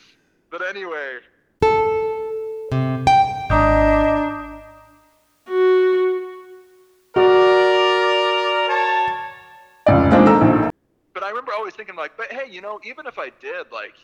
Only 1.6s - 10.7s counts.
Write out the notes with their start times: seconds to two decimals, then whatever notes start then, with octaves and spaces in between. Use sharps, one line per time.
1.62 A4
2.72 C3
3.07 G5
3.50 G#1 D4 D#5 A#5 D#6 G6
5.50 F#4
7.16 F#4 A#4 D5
8.69 C#5 A5
9.86 F1 C#2 D5
10.10 F3 G#3 A#3 C4 D4 D#4
10.25 D#3 A4 A#5 E6
10.41 A#1 D#3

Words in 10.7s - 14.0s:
but I remember always thinking like, but hey, you know, even if I did, like,